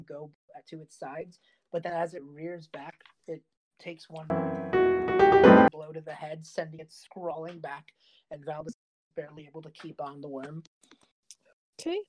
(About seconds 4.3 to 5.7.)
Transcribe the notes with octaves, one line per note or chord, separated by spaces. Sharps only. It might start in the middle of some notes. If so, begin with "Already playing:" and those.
Already playing: F#2 E3 C4 E4
F#4
F#4
G4
G4
A2 G3 C4 D#4 B4